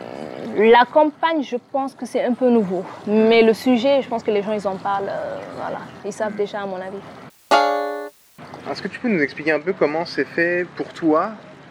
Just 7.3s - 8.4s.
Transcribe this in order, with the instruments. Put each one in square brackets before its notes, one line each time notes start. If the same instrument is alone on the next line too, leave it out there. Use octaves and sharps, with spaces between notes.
[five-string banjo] D4 G#4 C#5 F5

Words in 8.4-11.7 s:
Est-ce que tu peux nous expliquer un peu comment c'est fait pour toi